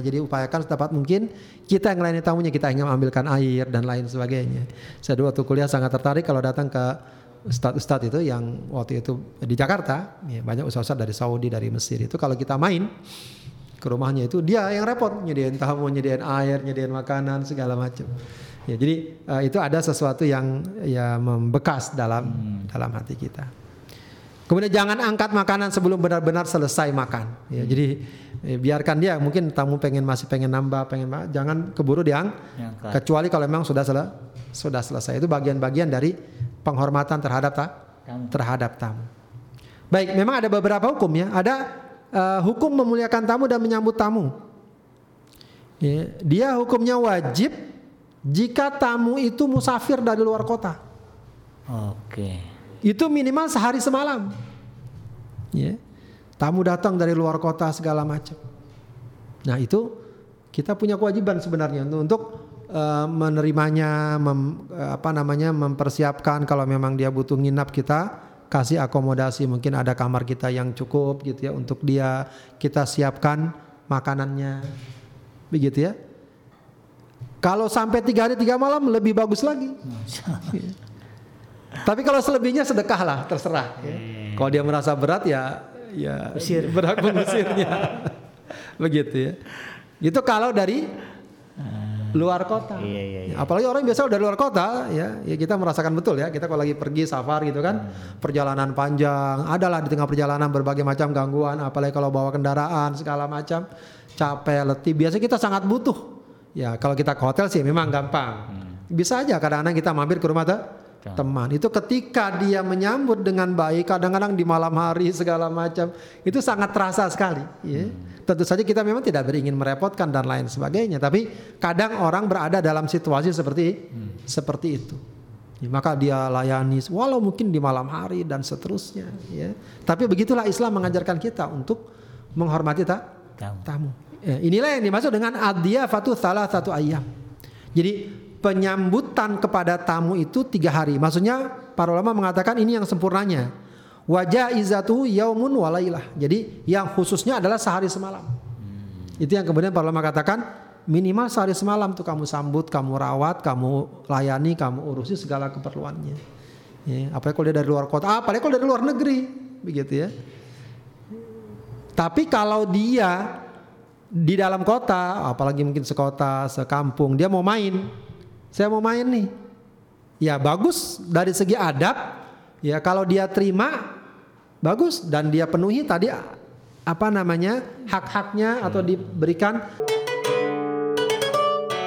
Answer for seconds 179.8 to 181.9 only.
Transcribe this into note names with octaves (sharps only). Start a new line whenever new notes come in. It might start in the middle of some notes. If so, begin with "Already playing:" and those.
Already playing: D3
A4
B4
D3 G#3 B4
B4
A4
C#5
D5
F#3 A3